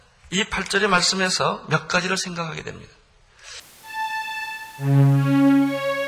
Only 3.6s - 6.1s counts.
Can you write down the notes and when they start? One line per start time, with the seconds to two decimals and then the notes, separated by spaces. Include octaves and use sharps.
3.82 A5
4.77 C#3
5.11 C#4
5.60 C#5